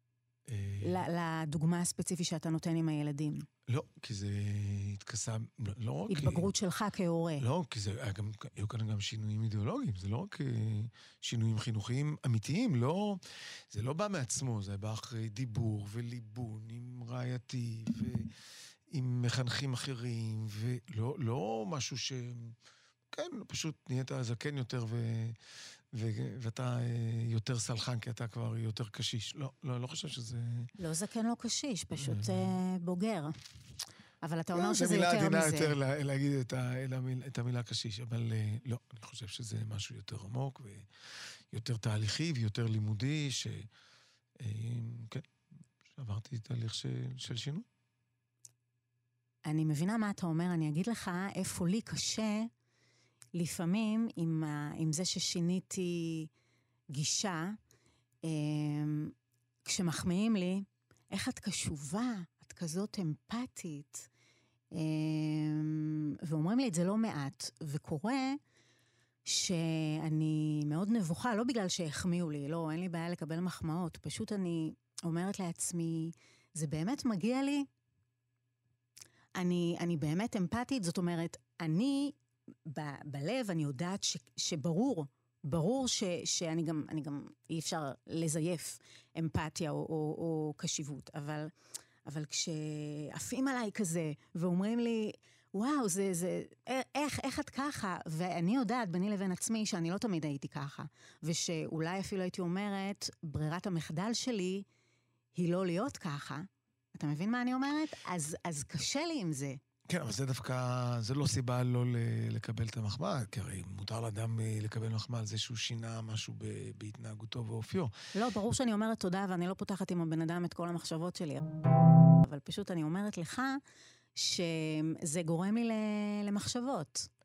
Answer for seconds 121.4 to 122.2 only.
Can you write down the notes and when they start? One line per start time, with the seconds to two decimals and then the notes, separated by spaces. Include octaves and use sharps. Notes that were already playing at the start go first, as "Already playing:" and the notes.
Already playing: D#3
121.64 C3 E3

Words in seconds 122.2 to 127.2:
אבל פשוט אני אומרת לך שזה גורם לי למחשבות.